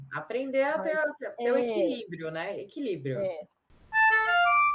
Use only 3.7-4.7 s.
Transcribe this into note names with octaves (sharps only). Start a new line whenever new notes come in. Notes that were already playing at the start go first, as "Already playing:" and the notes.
A5
A4
F5
D6